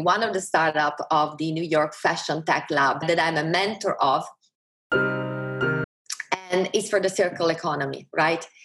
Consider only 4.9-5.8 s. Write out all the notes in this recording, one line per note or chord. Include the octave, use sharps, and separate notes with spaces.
C3 G3 C4 D#4 F6
C3 D#3 F6